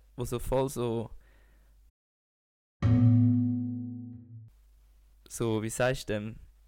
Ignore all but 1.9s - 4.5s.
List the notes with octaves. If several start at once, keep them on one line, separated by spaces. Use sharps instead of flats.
A2 B3